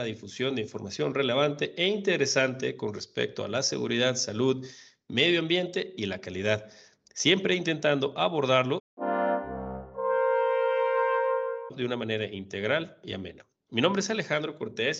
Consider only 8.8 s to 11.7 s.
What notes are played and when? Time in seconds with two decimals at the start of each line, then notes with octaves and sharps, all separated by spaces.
8.99 G3 A#3 C4 D4 F4
9.45 C2
9.96 A#4 C5